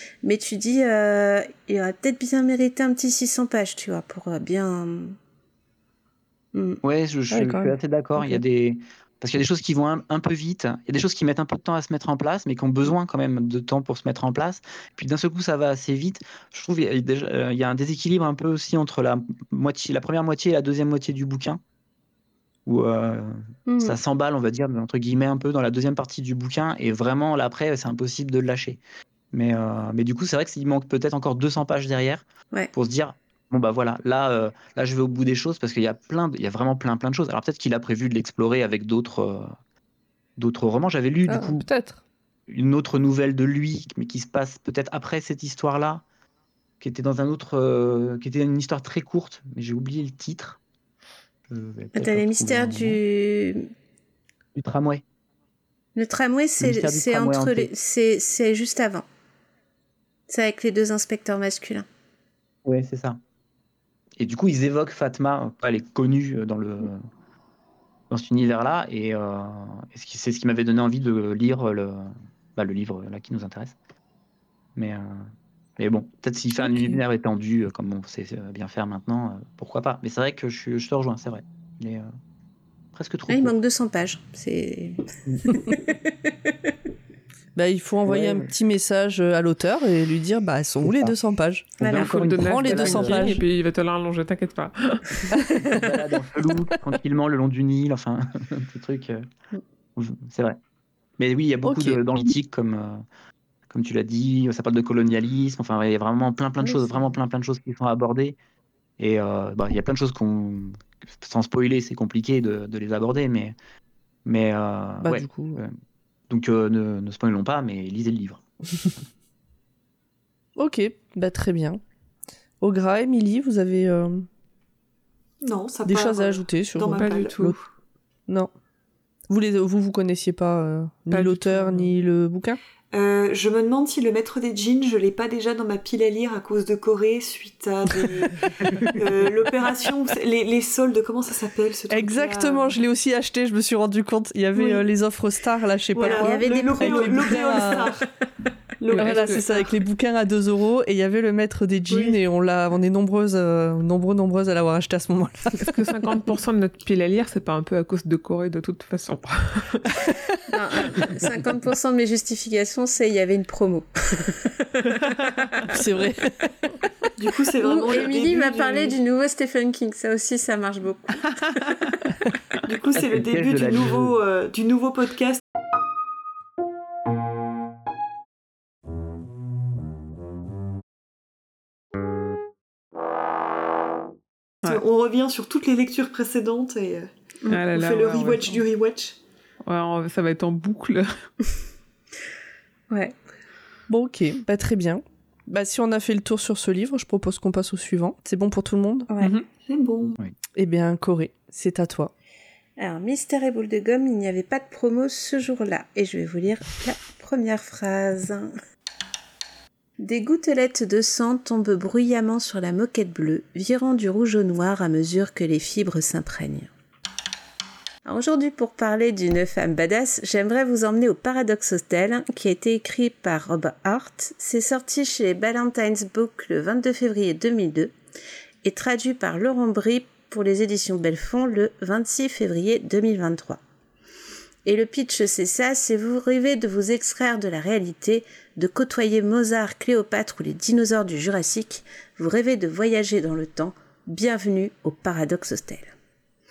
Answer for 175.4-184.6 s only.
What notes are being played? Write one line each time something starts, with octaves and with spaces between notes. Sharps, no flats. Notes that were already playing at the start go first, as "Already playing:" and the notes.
F5
D#6
F4
A#2
G#5
E2
B2
D#2
F2
G2
G2 G#4
G#1 E2